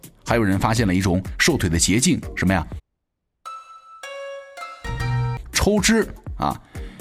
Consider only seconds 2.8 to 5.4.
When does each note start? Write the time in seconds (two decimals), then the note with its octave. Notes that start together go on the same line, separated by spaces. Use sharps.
3.46 E6
4.03 C#5
4.57 F5 E6
4.84 D#2 A#2 A#4 A#5
5.00 B2 A#4 G5 E6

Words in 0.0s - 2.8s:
还有人发现了一种瘦腿的捷径，什么呀？